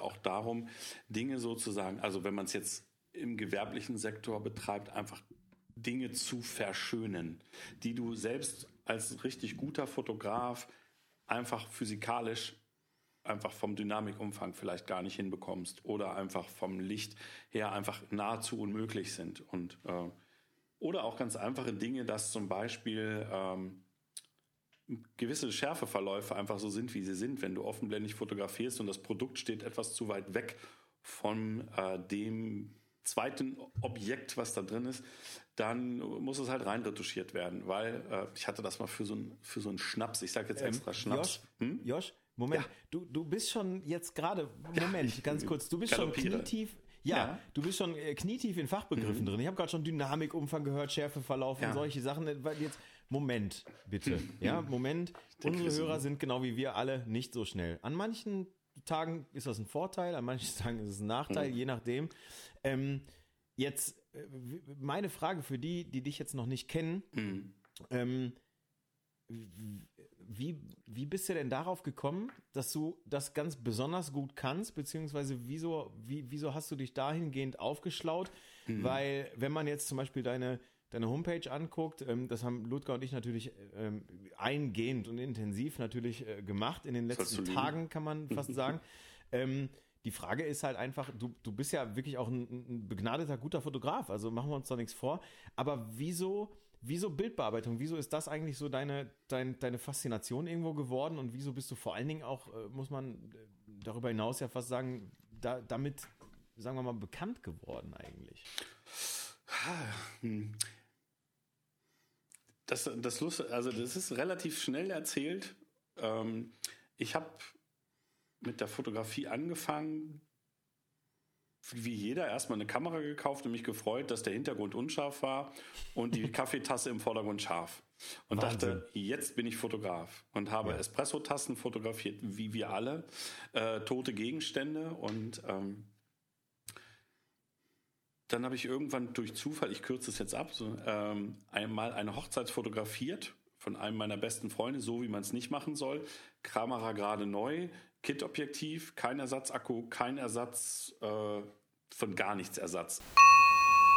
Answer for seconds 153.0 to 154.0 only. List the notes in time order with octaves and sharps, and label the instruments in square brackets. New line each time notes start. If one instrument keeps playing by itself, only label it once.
[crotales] C#6 E7